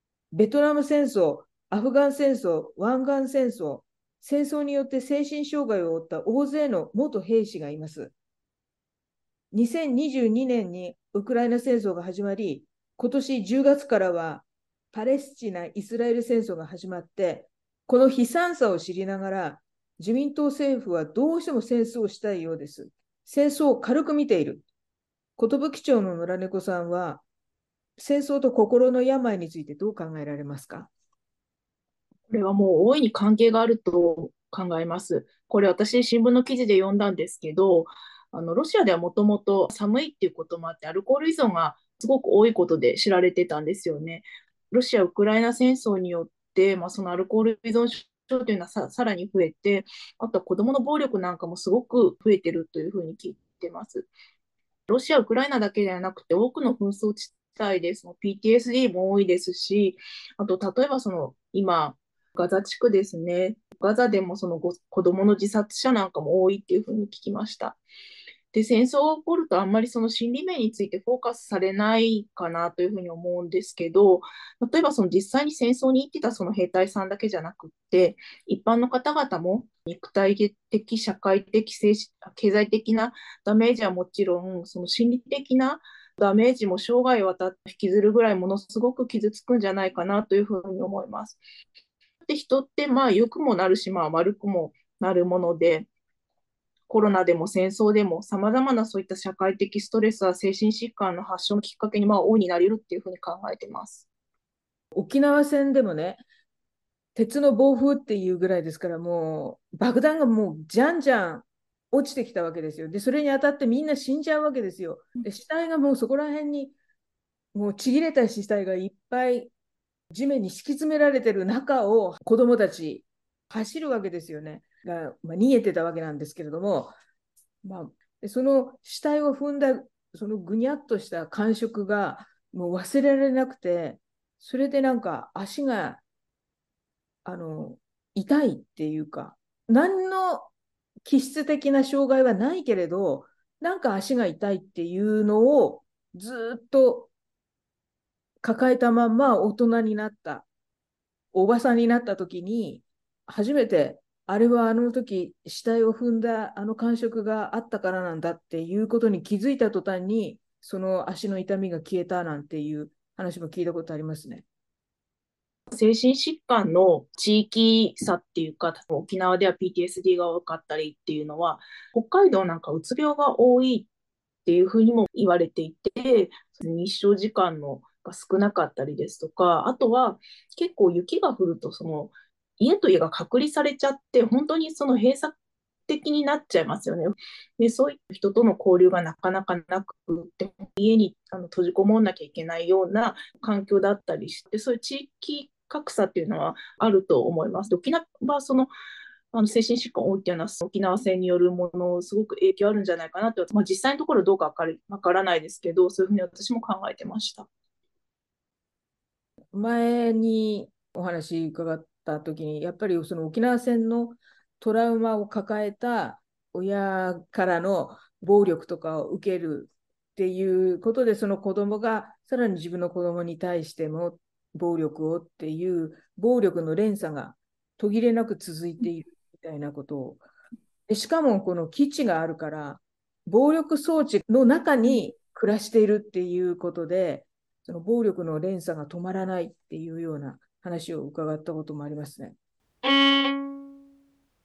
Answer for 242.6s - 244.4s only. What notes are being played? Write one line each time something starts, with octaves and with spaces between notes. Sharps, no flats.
C#4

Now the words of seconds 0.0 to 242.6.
ベトナム戦争、アフガン戦争、湾岸戦争、戦争によって精神障害を負った大勢の元兵士がいます。2022年にウクライナ戦争が始まり、今年10月からは パレスチナ・イスラエル戦争が始まって、この悲惨さを知りながら、自民党政府はどうしても戦争をしたいようです。戦争を軽く見ている。寿町の野良猫さんは、戦争と心の病についてどう考えられますか？これはもう大いに関係があると考えます。これ私、新聞の記事で読んだんですけど、あのロシアではもともと寒いっていうこともあって、アルコール依存がすごく多いことで知られてたんですよね。ロシア・ウクライナ戦争によって、まあ、そのアルコール依存症というのはささらに増えて、あとは子どもの暴力なんかもすごく増えてるというふうに聞いてます。ロシア、ウクライナだけではなくて、多くの紛争地帯で、PTSD も多いですし、あと、例えばその、今、ガザ地区ですね。ガザでもその子供の自殺者なんかも多いっていうふうに聞きました。で、戦争が起こるとあんまりその心理面についてフォーカスされないかなというふうに思うんですけど、例えばその実際に戦争に行ってたその兵隊さんだけじゃなくって、一般の方々も肉体的、社会的、経済的なダメージはもちろん、その心理的なダメージも生涯渡って引きずるぐらいものすごく傷つくんじゃないかなというふうに思います。で人ってまあ良くもなるし、まあ悪くもなるもので、コロナでも戦争でも様々なそういった社会的ストレスは精神疾患の発症のきっかけにまあ大いになり得るっていうふうに考えてます。沖縄戦でもね、鉄の暴風っていうぐらいですから、もう爆弾がもうじゃんじゃん落ちてきたわけですよ。で、それに当たってみんな死んじゃうわけですよ。で、死体がもうそこら辺に、もうちぎれた死体がいっぱい地面に敷き詰められてる中を子供たち走るわけですよね。が、まあ、逃げてたわけなんですけれども、まあ、その死体を踏んだ、そのぐにゃっとした感触がもう忘れられなくて、それでなんか足が、あの、痛いっていうか、何の気質的な障害はないけれど、なんか足が痛いっていうのをずっと抱えたまんま大人になった、おばさんになった時に、初めて、あれはあの時死体を踏んだあの感触があったからなんだっていうことに気づいた途端に、その足の痛みが消えたなんていう話も聞いたことありますね。精神疾患の地域差っていうか、沖縄では PTSD が多かったりっていうのは、北海道なんかうつ病が多いっていうふうにも言われていて、日照時間のが少なかったりですとか、あとは結構雪が降ると、その家と家が隔離されちゃって、本当にその閉鎖的になっちゃいますよね。で、そういった人との交流がなかなかなくて、家にあの閉じこもんなきゃいけないような環境だったりして、そういう地域格差っていうのはあると思います。沖縄はそのあの精神疾患多いっていうのは沖縄戦によるものすごく影響あるんじゃないかなと、まあ、実際のところどうかわかわからないですけどそういうふうに私も考えてました。前にお話伺った時にやっぱりその沖縄戦のトラウマを抱えた親からの暴力とかを受けるっていうことでその子供がさらに自分の子供に対しても暴力をっていう暴力の連鎖が途切れなく続いているみたいなことを。でしかもこの基地があるから、暴力装置の中に暮らしているっていうことで、その暴力の連鎖が止まらないっていうような話を伺ったこともありますね。